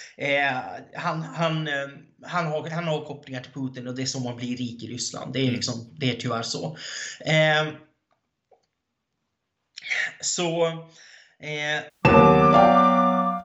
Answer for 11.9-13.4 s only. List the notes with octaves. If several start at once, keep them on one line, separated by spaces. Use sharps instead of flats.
D#2 F#3 B3 D6 E7
D5 F5 G5